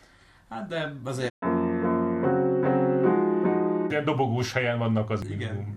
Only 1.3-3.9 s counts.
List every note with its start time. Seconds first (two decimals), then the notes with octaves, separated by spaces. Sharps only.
1.42 F#2 F3 A#3
1.82 F#2 F3 A#3
2.22 C#3 F#3 C4 F#4
2.63 C#3 F#3 C4 F#4
3.03 F3 G#3 D#4 F#4
3.43 F3 G#3 D#4 F#4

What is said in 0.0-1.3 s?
Hát de azért...